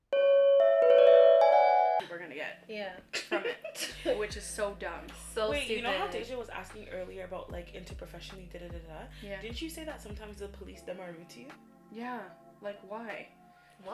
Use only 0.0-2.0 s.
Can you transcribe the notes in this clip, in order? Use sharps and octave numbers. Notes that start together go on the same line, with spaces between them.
C#5
E5
B4
C#5
D5
E5
G#5
F#5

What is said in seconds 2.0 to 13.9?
people are gonna get Yeah. from it, which is so dumb. So Wait, stupid. you know how Deja was asking earlier about like interprofessionally, da da da da. Yeah. Didn't you say that sometimes the police them are rude to you? Yeah, like why? Why?